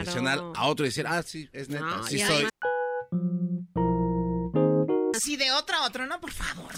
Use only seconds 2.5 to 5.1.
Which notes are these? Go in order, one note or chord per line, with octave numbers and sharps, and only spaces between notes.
B4 G#5 F#6
F3 F#3
B1 F3 E4 A#4 A#5
D#3 A#3 C4 D#4 G#4 C5
D#4 F#4 A#4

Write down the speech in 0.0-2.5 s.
profesional a otro y decir, ah, sí, es neta, sí soy.